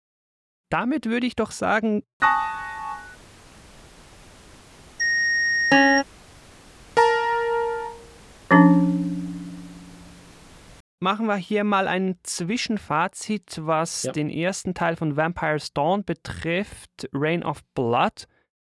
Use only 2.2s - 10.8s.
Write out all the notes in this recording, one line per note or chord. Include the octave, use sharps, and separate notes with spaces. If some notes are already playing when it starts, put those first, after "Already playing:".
G#5 A5 C#6 D#6 F#6 A#6
A#6
C#4
A#4 A5 A#5
F3 C#4 D4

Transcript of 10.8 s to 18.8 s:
machen wir hier mal ein Zwischenfazit, was Ja. den ersten Teil von Vampire's Dawn betrifft, Reign of Blood.